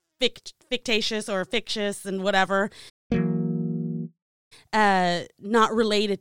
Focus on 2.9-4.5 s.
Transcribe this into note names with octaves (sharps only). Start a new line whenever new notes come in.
E3 F#3 A#3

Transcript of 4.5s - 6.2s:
uh, not related